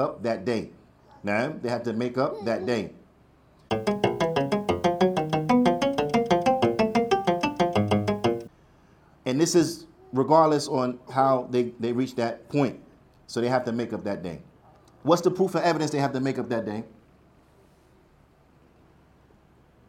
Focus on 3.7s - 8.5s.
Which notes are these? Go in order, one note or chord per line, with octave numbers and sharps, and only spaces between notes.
A2
G#3
A#1
E3
C#3
G#3
F2
F3
F#3
D#3
D#3
B3
F3
C#4
D3
A#3
F3
C4
A#2
A3
A#3
G4
F3
D4
F3
G#2
G#2
G#3
A#2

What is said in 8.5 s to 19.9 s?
And this is regardless on how they, they reach that point. So they have to make up that day. What's the proof of evidence they have to make up that day?